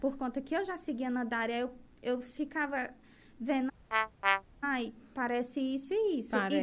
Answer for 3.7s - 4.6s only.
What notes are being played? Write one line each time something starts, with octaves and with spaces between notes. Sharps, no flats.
A3
G3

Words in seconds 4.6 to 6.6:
ai, parece isso e isso. Parece.